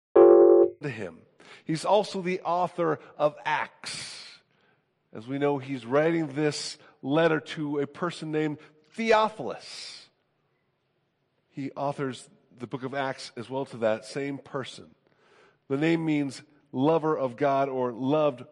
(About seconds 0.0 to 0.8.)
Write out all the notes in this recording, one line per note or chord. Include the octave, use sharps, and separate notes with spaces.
F4 G4 A4 B4 C#5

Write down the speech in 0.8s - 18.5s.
to him. He's also the author of Acts. As we know, he's writing this letter to a person named Theophilus he authors the book of Acts as well to that same person. The name means lover of God or loved